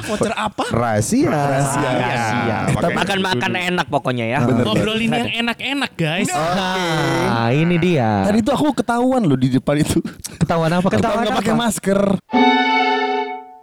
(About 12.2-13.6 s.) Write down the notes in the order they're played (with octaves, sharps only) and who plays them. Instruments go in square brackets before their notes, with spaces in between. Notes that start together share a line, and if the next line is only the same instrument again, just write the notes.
[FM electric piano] B3 C4 G#4 [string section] A4 F#5